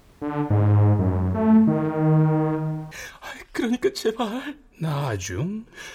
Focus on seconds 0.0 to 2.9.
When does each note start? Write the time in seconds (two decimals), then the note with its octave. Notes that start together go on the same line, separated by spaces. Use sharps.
0.22 D3
0.50 G#2
0.99 F#2
1.34 A3
1.67 D#3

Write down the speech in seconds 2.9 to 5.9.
그러니까 제발. 나중?